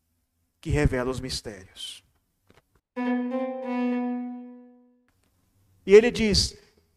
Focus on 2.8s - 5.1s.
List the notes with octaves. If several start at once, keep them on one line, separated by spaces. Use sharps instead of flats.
B3
C4
B3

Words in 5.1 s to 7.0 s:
E ele diz: